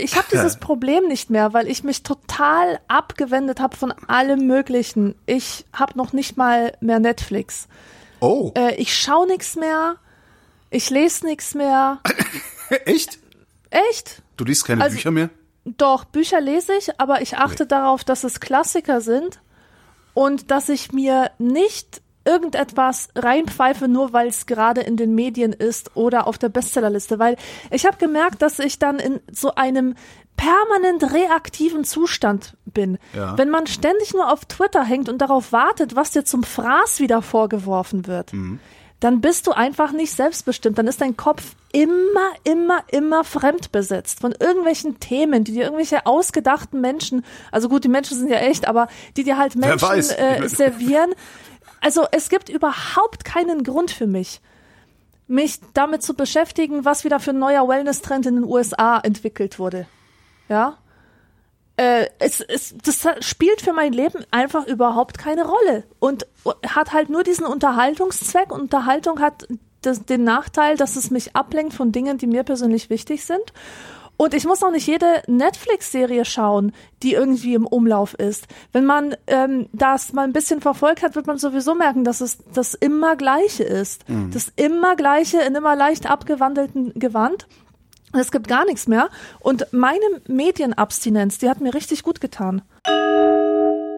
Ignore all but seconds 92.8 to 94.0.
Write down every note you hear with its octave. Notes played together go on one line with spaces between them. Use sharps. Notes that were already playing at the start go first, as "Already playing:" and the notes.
D#4 G#4 E5 F#5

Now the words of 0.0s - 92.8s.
Ich habe dieses Problem nicht mehr, weil ich mich total abgewendet habe von allem Möglichen. Ich habe noch nicht mal mehr Netflix. Oh, Äh, ich schaue nichts mehr. Ich lese nichts mehr. echt? Echt? Du liest keine Also- Bücher mehr? Doch, Bücher lese ich, aber ich achte darauf, dass es Klassiker sind und dass ich mir nicht irgendetwas reinpfeife, nur weil es gerade in den Medien ist oder auf der Bestsellerliste. Weil ich habe gemerkt, dass ich dann in so einem permanent reaktiven Zustand bin. Ja. Wenn man ständig nur auf Twitter hängt und darauf wartet, was dir zum Fraß wieder vorgeworfen wird, dann bist du einfach nicht selbstbestimmt. Dann ist dein Kopf immer, immer, immer fremdbesetzt von irgendwelchen Themen, die dir irgendwelche ausgedachten Menschen, also gut, die Menschen sind ja echt, aber die dir halt Menschen äh, servieren. Also es gibt überhaupt keinen Grund für mich, mich damit zu beschäftigen, was wieder für ein neuer Wellness-Trend in den USA entwickelt wurde. Ja. Äh, es, es, das spielt für mein Leben einfach überhaupt keine Rolle und hat halt nur diesen Unterhaltungszweck. Unterhaltung hat das, den Nachteil, dass es mich ablenkt von Dingen, die mir persönlich wichtig sind. Und ich muss auch nicht jede Netflix-Serie schauen, die irgendwie im Umlauf ist. Wenn man ähm, das mal ein bisschen verfolgt hat, wird man sowieso merken, dass es das immer Gleiche ist. Das immer Gleiche in immer leicht abgewandelten Gewand. Es gibt gar nichts mehr. Und meine Medienabstinenz, die hat mir richtig gut getan.